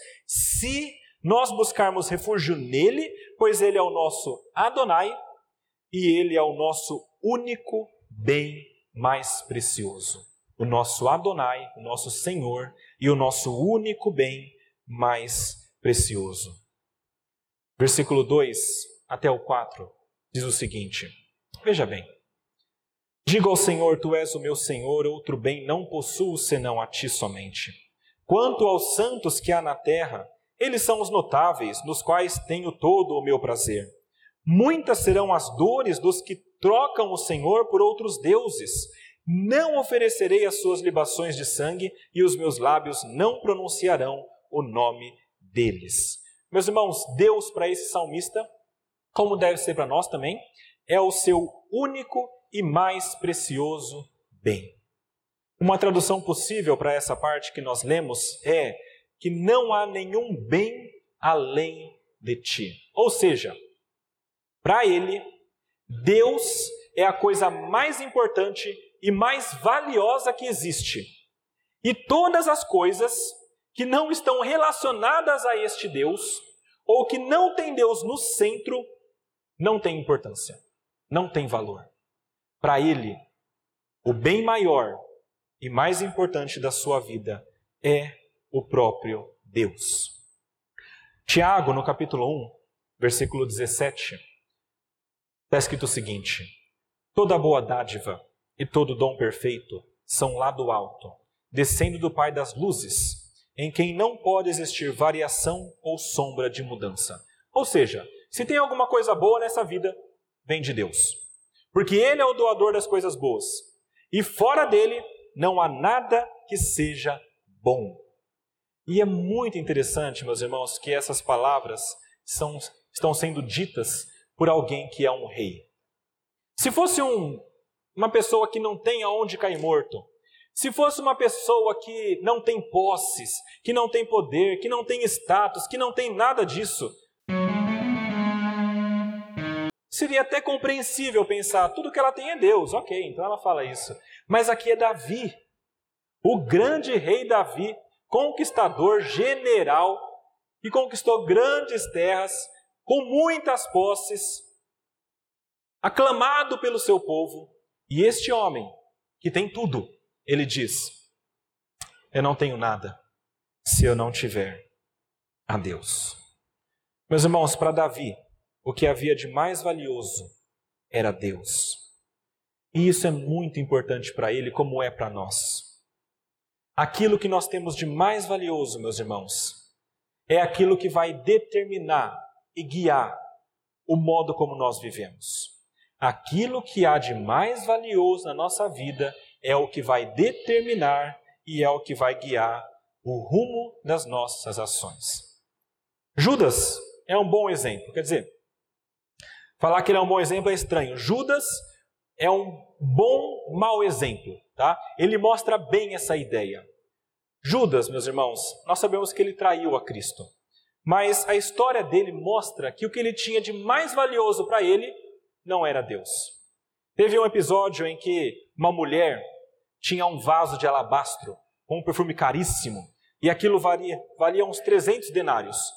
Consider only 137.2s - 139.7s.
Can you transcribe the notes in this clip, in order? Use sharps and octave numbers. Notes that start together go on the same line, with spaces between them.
F#3
G#3
A3
B3
A3
G#3
D#3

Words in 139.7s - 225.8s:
seria até compreensível pensar, tudo que ela tem é Deus, ok, então ela fala isso. Mas aqui é Davi, o grande rei Davi, conquistador, general, que conquistou grandes terras, com muitas posses, aclamado pelo seu povo, e este homem, que tem tudo, ele diz: Eu não tenho nada se eu não tiver a Deus. Meus irmãos, para Davi, o que havia de mais valioso era Deus. E isso é muito importante para ele, como é para nós. Aquilo que nós temos de mais valioso, meus irmãos, é aquilo que vai determinar e guiar o modo como nós vivemos. Aquilo que há de mais valioso na nossa vida é o que vai determinar e é o que vai guiar o rumo das nossas ações. Judas é um bom exemplo. Quer dizer, falar que ele é um bom exemplo é estranho. Judas é um bom mau exemplo, tá? Ele mostra bem essa ideia. Judas, meus irmãos, nós sabemos que ele traiu a Cristo. Mas a história dele mostra que o que ele tinha de mais valioso para ele não era Deus. Teve um episódio em que uma mulher tinha um vaso de alabastro com um perfume caríssimo e aquilo valia, valia uns 300 denários,